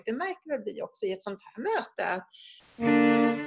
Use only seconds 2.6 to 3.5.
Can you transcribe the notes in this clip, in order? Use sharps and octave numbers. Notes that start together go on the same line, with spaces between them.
D3 A#3 D4